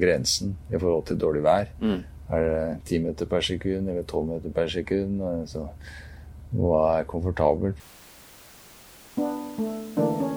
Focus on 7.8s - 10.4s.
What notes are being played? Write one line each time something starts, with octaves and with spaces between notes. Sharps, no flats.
B3 D4
A3
D3 E3 A3 A#3 D4
C#4